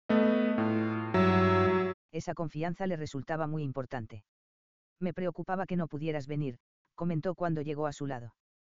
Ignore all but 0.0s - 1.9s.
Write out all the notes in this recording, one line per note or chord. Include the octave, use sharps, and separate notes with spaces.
A3 B3 D#5
A2 F4
G2 F#3 E4 E5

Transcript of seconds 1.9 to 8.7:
esa confianza le resultaba muy importante. Me preocupaba que no pudieras venir, comentó cuando llegó a su lado.